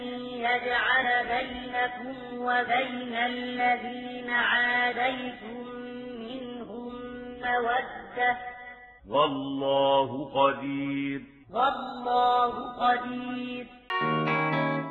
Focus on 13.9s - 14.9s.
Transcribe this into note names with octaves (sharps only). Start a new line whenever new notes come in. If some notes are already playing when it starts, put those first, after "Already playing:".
Already playing: F#4 A#4
D#2
D#3 C#4 E4
D#2 C#4 E4